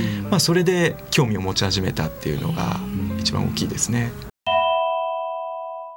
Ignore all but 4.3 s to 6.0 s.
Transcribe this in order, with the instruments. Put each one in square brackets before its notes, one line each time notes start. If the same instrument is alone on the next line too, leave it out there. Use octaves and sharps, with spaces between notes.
[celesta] E5 F#5 B5 E7 G7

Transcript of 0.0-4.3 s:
まあ、それで興味を持ち始めたっていうのが一番大きいですね。